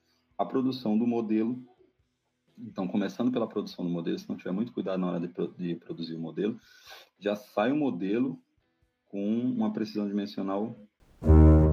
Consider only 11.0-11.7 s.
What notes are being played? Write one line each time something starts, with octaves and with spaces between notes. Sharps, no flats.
D#2